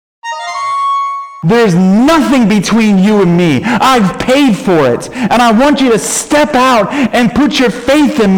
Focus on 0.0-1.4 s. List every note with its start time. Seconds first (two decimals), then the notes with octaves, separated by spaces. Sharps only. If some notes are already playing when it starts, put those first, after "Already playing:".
0.24 A#5
0.32 D#5
0.39 F5
0.47 C6
0.54 C#6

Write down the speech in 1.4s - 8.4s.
There's nothing between you and me. I've paid for it. And I want you to step out and put your faith in